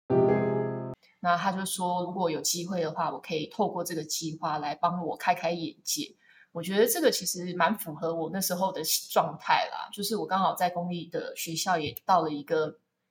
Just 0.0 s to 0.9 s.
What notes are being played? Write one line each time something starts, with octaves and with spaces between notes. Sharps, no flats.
C3 F3 G#3 G4
G#4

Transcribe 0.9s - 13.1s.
那他就说，如果有机会的话，我可以透过这个计划来帮我开开眼界。我觉得这个其实蛮符合我那时候的状态啦，就是我刚好在公立的学校也到了一个。